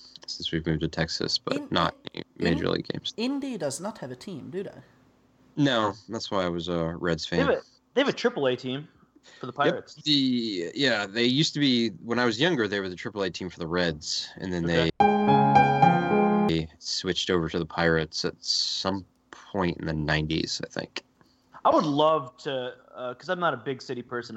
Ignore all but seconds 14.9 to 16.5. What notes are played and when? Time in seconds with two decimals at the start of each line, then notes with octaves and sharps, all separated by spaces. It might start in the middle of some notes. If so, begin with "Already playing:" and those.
15.00 G#3 G5
15.27 C#3 G#5
15.55 B3 G5
15.82 F3 G5
16.11 G#3